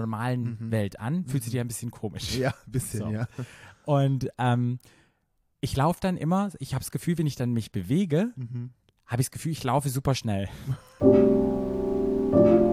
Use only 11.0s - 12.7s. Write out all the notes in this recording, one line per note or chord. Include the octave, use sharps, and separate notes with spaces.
D2 C3 G3 D5
D2 C3 F3 D5
F4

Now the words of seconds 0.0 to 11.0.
normalen Welt an, fühlst du dich ein bisschen komisch. Mhm. Ja, ein bisschen, So. ja. Und ähm, ich laufe dann immer, ich habe das Gefühl, wenn ich dann mich bewege, Mhm. habe ich das Gefühl, ich laufe super schnell.